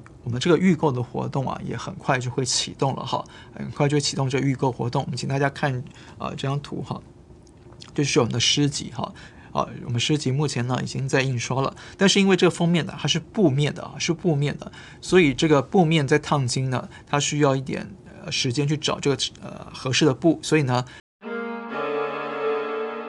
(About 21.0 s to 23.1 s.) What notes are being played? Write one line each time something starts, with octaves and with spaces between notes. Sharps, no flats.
G#3 A#3
D3 A#3 C#4 G#4 A4 D#5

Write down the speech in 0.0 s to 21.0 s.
我们这个预购的活动啊，也很快就会启动了哈，很快就会启动这预购活动。我们请大家看啊、这张图哈，这是我们的诗集哈啊，我们诗集目前呢已经在印刷了，但是因为这个封面呢它是布面的啊，是布面的，所以这个布面在烫金呢，它需要一点呃时间去找这个呃合适的布，所以呢